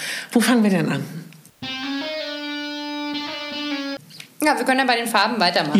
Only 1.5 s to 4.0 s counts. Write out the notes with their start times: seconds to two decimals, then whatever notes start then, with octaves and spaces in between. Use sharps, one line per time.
1.63 C4
1.83 C#4
2.01 D#4
2.20 D4
3.14 D4
3.27 D#4
3.33 D4
3.52 D4
3.71 C#4